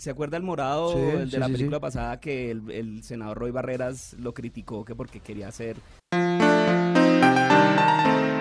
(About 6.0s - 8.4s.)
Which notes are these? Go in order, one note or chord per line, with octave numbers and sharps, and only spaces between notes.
F3
A3 D4
F3
C4 D#4
C3 G5
G5
D#3 G3 D4 A5
D#3 A5
A#5
A5
A3 C4 D#4